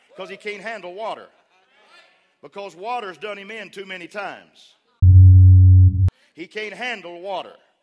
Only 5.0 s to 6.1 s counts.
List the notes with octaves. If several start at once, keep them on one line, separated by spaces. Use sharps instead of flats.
F#2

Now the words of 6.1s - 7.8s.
He can't handle water.